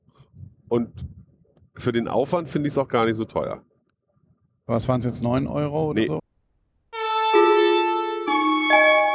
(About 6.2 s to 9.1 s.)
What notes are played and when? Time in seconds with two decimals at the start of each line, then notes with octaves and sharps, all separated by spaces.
6.94 A4
7.34 F4 G#4
8.28 D#4 C#6
8.70 D#5 G#5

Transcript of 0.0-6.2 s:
Und für den Aufwand finde ich es auch gar nicht so teuer. Was waren es jetzt, 9 Euro oder Nee, so?